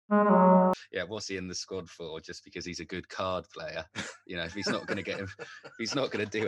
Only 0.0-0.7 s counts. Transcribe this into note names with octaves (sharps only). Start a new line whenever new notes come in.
G#3
G#3
F#3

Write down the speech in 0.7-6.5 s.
"Yeah, what's he in the squad for? Just because he's a good card player? You know, if he's not going to get him, if he's not going to do